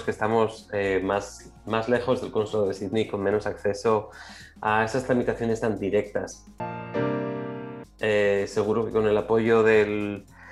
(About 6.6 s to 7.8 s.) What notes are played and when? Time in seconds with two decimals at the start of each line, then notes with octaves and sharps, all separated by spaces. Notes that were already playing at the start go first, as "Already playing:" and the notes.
Already playing: A#2 F3 A#3 D#5 F5 A5
6.94 C3 G3 A#3 D4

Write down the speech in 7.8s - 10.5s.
Eh, seguro que con el apoyo del,